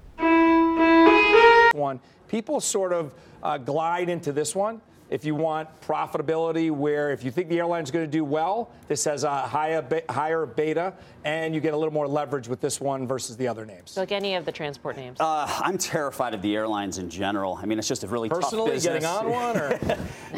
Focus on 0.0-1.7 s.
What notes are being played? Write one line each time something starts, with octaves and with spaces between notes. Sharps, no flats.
E4
E4
G#4
A#4